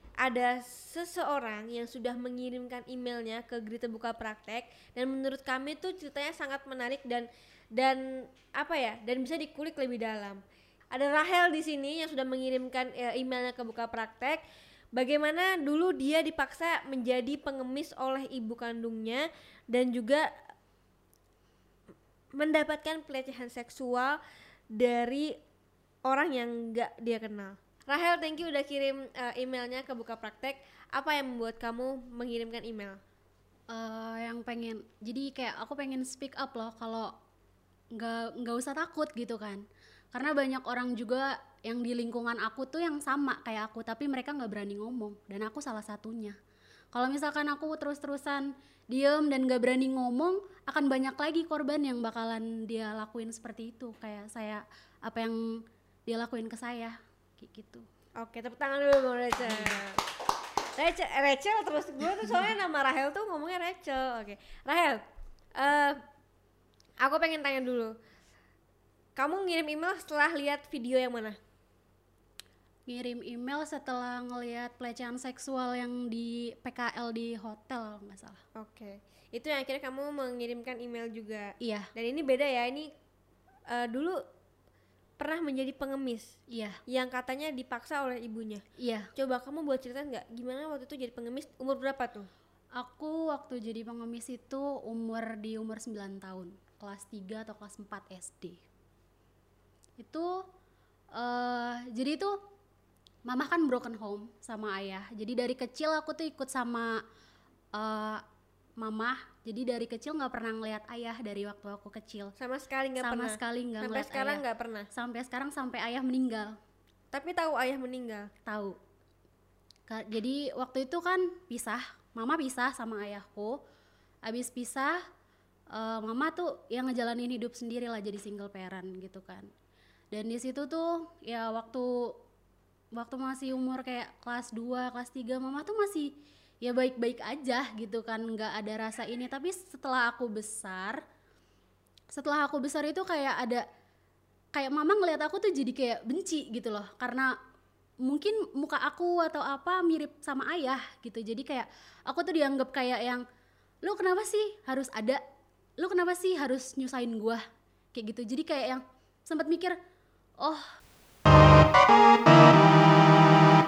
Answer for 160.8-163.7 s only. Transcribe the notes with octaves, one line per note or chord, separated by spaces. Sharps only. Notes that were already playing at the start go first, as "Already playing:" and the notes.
D2 G2 D#4 C5
C#5 D5 F#5 B5 C6
A#3 G#4
D3 E3 A#3 D#4 E4
D#3 E3 G3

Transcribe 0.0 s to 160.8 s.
ada seseorang yang sudah mengirimkan emailnya ke Grita Buka Praktek dan menurut kami tuh ceritanya sangat menarik dan dan apa ya dan bisa dikulik lebih dalam. Ada Rahel di sini yang sudah mengirimkan e, emailnya ke Buka Praktek. Bagaimana dulu dia dipaksa menjadi pengemis oleh ibu kandungnya dan juga mendapatkan pelecehan seksual dari orang yang nggak dia kenal. Rahel, thank you udah kirim uh, emailnya ke Buka Praktek. Apa yang membuat kamu mengirimkan email? Uh, yang pengen, jadi kayak aku pengen speak up loh kalau nggak nggak usah takut gitu kan. Karena banyak orang juga yang di lingkungan aku tuh yang sama kayak aku, tapi mereka nggak berani ngomong. Dan aku salah satunya. Kalau misalkan aku terus-terusan diem dan gak berani ngomong, akan banyak lagi korban yang bakalan dia lakuin seperti itu. Kayak saya apa yang dia lakuin ke saya kayak gitu oke tepuk tangan dulu Bang Rachel Rachel, eh, Rachel terus gue tuh soalnya nama Rahel tuh ngomongnya Rachel oke Rahel uh, aku pengen tanya dulu kamu ngirim email setelah lihat video yang mana ngirim email setelah ngelihat pelecehan seksual yang di PKL di hotel nggak salah. Oke, okay. itu yang akhirnya kamu mengirimkan email juga. Iya. Dan ini beda ya, ini uh, dulu pernah menjadi pengemis. Iya. Yang katanya dipaksa oleh ibunya. Iya. Coba kamu buat cerita nggak gimana waktu itu jadi pengemis umur berapa tuh? Aku waktu jadi pengemis itu umur di umur 9 tahun, kelas 3 atau kelas 4 SD. Itu uh, jadi itu mama kan broken home sama ayah. Jadi dari kecil aku tuh ikut sama uh, mama jadi dari kecil nggak pernah ngeliat ayah dari waktu aku kecil. Sama sekali nggak pernah. sama sekali nggak sampai sekarang nggak pernah. Sampai sekarang sampai ayah meninggal. Tapi tahu ayah meninggal? Tahu. Jadi waktu itu kan pisah. Mama pisah sama ayahku. Abis pisah uh, mama tuh yang ngejalanin hidup sendiri lah jadi single parent gitu kan. Dan di situ tuh ya waktu waktu masih umur kayak kelas 2, kelas 3 mama tuh masih ya baik-baik aja gitu kan nggak ada rasa ini. Tapi setelah aku besar setelah aku besar itu kayak ada kayak mama ngelihat aku tuh jadi kayak benci gitu loh. Karena mungkin muka aku atau apa mirip sama ayah gitu. Jadi kayak aku tuh dianggap kayak yang lu kenapa sih harus ada? Lu kenapa sih harus nyusahin gua? Kayak gitu. Jadi kayak yang sempat mikir oh